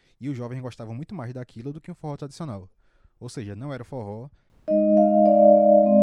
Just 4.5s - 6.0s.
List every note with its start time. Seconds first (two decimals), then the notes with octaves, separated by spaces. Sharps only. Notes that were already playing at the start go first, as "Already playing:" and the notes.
4.68 G#3 D#4 D#5
4.97 F5
5.26 D5
5.83 G#3 C4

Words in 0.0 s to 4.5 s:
e os jovens gostavam muito mais daquilo do que um forró tradicional. Ou seja, não era forró,